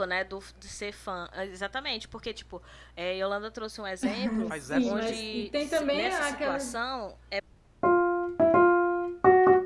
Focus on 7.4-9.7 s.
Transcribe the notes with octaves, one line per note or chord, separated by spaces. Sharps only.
F4
E4
F4
F#4
F#4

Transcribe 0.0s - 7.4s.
né, do, de ser fã. Exatamente, porque, tipo, é, Yolanda trouxe um exemplo Faz Sim, onde e tem também nessa aquela- situação é